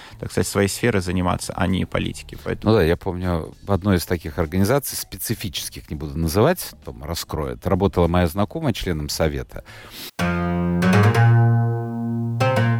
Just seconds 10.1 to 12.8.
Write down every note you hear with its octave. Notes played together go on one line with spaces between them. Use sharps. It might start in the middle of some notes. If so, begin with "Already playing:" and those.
F2 F3
F#2 F#3
G#2 G#3
A#2 A#3
A#2 A#3
C3 C4
A#2 A#3